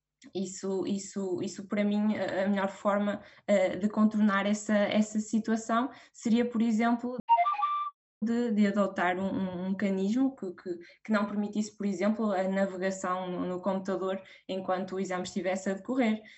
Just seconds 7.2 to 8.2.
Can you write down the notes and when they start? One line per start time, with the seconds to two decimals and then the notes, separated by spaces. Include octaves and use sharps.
7.28 A#5
7.36 F5
7.44 D6
7.52 G#5
7.61 D6